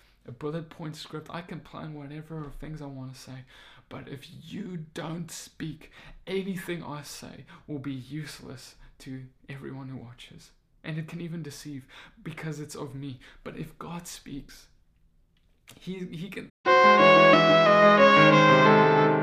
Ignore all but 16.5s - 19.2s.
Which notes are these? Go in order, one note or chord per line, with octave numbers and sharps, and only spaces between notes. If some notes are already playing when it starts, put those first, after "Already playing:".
F#4 C5
G#3
E3 C#5
E3
E3 E5
E3
G#3 D#5
G#3
C#4 C#5
D#3
D#3 C5
C3
G#3 A4
G#3
D#3